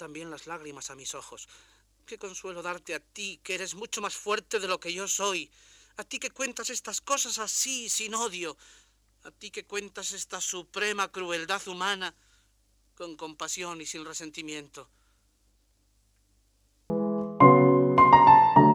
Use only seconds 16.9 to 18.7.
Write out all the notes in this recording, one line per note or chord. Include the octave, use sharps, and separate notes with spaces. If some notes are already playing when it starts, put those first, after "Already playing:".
Already playing: E3 G#3
C#3 F#3 B3 C6
C6
A#5
A5
D3 F#3 A3 A#5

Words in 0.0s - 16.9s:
también las lágrimas a mis ojos. Qué consuelo darte a ti, que eres mucho más fuerte de lo que yo soy a ti que cuentas estas cosas así, sin odio, A ti que cuentas esta suprema crueldad humana con compasión y sin resentimiento.